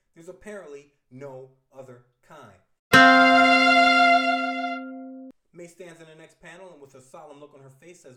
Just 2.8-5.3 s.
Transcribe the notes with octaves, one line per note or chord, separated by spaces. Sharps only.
C4 F5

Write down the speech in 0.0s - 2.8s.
There's apparently no other kind.